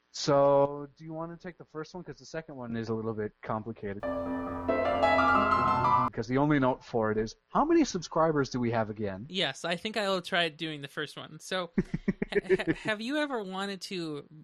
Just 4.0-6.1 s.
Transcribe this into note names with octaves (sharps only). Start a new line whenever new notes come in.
F2 D5
F2
F2
A3 C5 E5
D5 F5
F2
E5 G#5
F2 D6 F6
F6
G#3 C6 E6
C6 E6
B2
A5 C6
B2 B5 D6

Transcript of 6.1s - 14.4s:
Because the only note for it is how many subscribers do we have again? Yes, I think I'll try doing the first one. So, ha- ha- have you ever wanted to